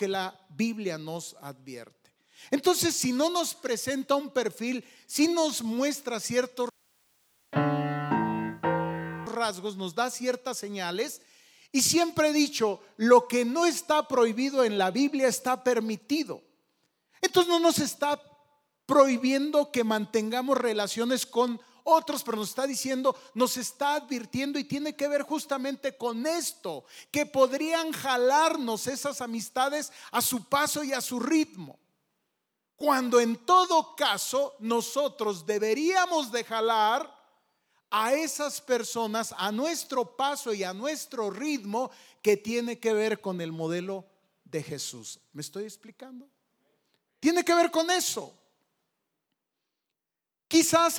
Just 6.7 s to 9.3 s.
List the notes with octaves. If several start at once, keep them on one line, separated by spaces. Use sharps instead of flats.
D3 C#4
E2 A2 A#5
E2 A#4 C5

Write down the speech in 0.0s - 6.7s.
que la Biblia nos advierte. Entonces, si no nos presenta un perfil, si nos muestra ciertos